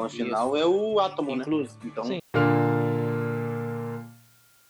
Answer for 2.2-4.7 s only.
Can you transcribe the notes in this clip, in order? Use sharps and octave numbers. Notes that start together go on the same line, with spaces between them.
A#2 D3 A#3 F6